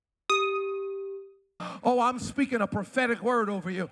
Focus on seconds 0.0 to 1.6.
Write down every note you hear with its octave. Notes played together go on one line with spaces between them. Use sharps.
G4 D#6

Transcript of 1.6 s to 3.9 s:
Oh, I'm speaking a prophetic word over you.